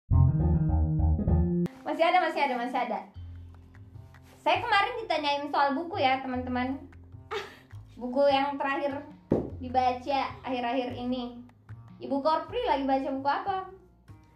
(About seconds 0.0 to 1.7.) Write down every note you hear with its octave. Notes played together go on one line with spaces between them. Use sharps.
F2 C3
D#3
D#2 F3
D#3
D#2
D#2
G#3
D#2 F3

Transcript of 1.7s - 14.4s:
Masih ada, masih ada, masih ada. Saya kemarin ditanyain soal buku ya, teman-teman. Buku yang terakhir dibaca akhir-akhir ini. Ibu Korpri lagi baca buku apa?